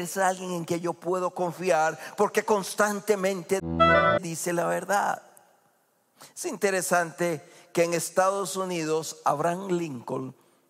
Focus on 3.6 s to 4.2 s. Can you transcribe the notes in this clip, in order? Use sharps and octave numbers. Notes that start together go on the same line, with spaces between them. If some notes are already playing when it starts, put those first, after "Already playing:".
Already playing: E2
F#3 E5
B4
D5
A2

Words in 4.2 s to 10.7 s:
dice la verdad. Es interesante que en Estados Unidos Abraham Lincoln